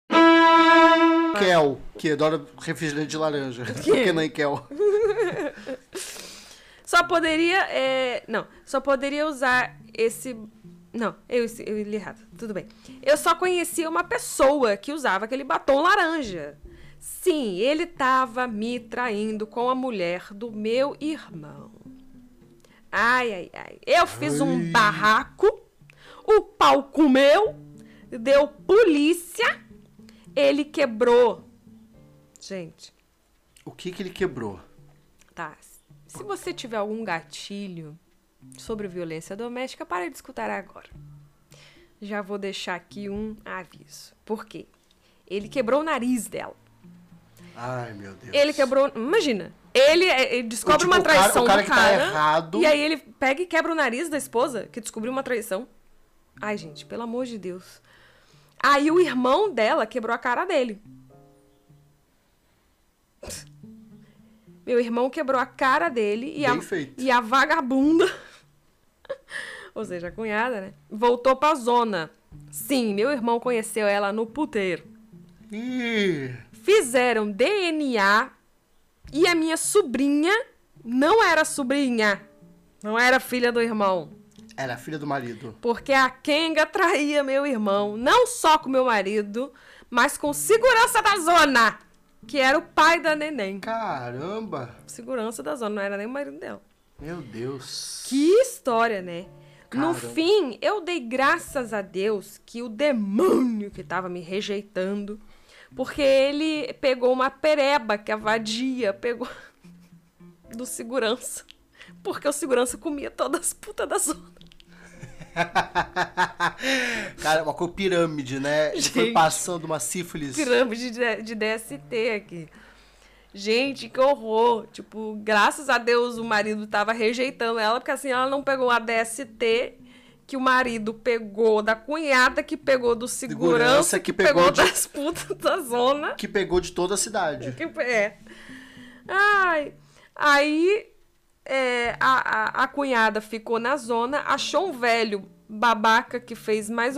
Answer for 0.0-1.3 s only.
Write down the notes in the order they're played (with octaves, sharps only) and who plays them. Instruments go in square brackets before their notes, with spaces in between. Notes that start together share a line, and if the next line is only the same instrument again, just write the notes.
[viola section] E4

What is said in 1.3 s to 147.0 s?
Kel, que adora refrigerante de laranja. Kenan e Kel. Só poderia. é, não, só poderia usar esse. Não, eu, eu li errado. Tudo bem. Eu só conhecia uma pessoa que usava aquele batom laranja. Sim, ele tava me traindo com a mulher do meu irmão. Ai, ai, ai. Eu fiz um Ai. barraco, o pau comeu, deu polícia, ele quebrou. Gente, O que que ele quebrou? Tá. Se você tiver algum gatilho, sobre violência doméstica, para de escutar agora. Já vou deixar aqui um aviso. Por quê? Ele quebrou o nariz dela. Ai, meu Deus. Ele quebrou. Imagina. Ele, ele descobre Tipo, uma o cara- traição o cara do tá cara. errado. E aí ele pega e quebra o nariz da esposa, que descobriu uma traição. Ai, gente, pelo amor de Deus. Aí o irmão dela quebrou a cara dele. Meu irmão quebrou a cara dele e, a, e a vagabunda, ou seja, a cunhada, né? Voltou pra zona. Sim, meu irmão conheceu ela no puteiro. Ih, Fizeram DNA e a minha sobrinha não era sobrinha. Não era filha do irmão. era filha do marido. Porque a Kenga traía meu irmão, não só com meu marido, mas com segurança da zona, que era o pai da neném. Caramba! Segurança da zona, não era nem o marido dela. Meu Deus. Que história, né? No Caramba. fim, eu dei graças a Deus que o demônio que tava me rejeitando, porque ele pegou uma pereba que a vadia pegou do segurança. Porque o segurança comia todas as putas da zona. Cara, uma pirâmide, né? Ele foi Gente. passando uma sífilis. pirâmide de, de DST aqui. Gente, que horror. Tipo, graças a Deus o marido tava rejeitando ela, porque assim ela não pegou a DST que o marido pegou da cunhada, que pegou do segurança, Segurança, que, que pegou, pegou de- das putas da zona. Que pegou de toda a cidade. Que, é. Ai. Aí é, a, a, a cunhada ficou na zona, achou um velho babaca que fez mais